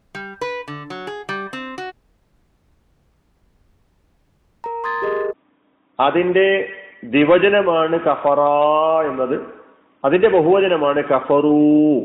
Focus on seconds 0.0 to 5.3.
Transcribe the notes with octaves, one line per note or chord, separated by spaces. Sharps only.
G3
B4
D3
F#3
G#4
G3
C4
F#4
A#4 A#5
C6 D#6 G#6 A6
G4 G#4 A#4 D#5